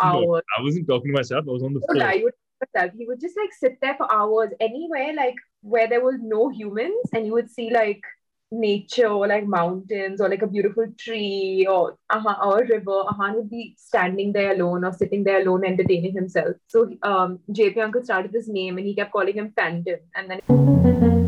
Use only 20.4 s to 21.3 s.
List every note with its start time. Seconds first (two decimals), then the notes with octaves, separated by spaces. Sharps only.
20.49 C#3 B3
20.67 C#4
20.73 F2
20.84 B3
20.96 F2
21.02 A#3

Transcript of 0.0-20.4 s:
No. hours. I wasn't talking to myself. I was on the would himself. He would just like sit there for hours anywhere like where there was no humans and you would see like nature or like mountains or like a beautiful tree or uh or a river. Ahan would be standing there alone or sitting there alone entertaining himself. So um JP uncle started this name and he kept calling him Phantom and then